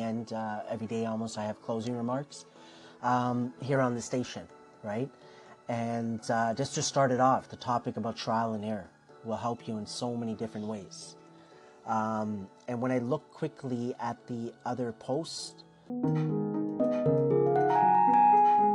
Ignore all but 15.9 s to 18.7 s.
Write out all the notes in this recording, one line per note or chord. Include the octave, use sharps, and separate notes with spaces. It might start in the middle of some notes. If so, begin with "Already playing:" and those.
Already playing: B3
D#3
G#3
D#4
B3 D#5
C#3 A#4
F3 G#4
F5
D#4 F#5
A#5
G#5
F#3
A#5
B3
G#5
G#4
G#3